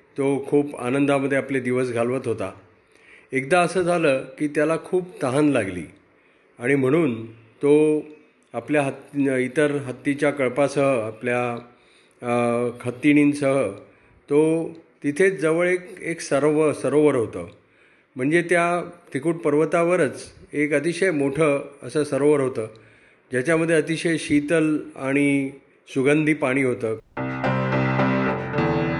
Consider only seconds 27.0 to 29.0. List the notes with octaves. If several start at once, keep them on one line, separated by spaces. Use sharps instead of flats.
C2
C3 G3 C4
C2
C3 G3 C4
F1
E2 D3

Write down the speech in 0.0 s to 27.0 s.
तो खूप आनंदामध्ये आपले दिवस घालवत होता. एकदा असं झालं की त्याला खूप तहान लागली आणि म्हणून तो आपल्या हत् इतर हत्तीच्या कळपासह आपल्या हत्तीणींसह तो तिथेच जवळ एक एक सरोवर सरोवर होतं. म्हणजे त्या तिकूट पर्वतावरच एक अतिशय मोठं असं सरोवर होतं. ज्याच्यामध्ये अतिशय शीतल आणि सुगंधी पाणी होतं.